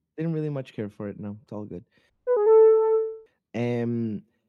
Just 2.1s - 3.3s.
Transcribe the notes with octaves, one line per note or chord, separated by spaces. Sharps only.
B4
G#4
A4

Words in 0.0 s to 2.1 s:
Didn't really much care for it, no, it's all good.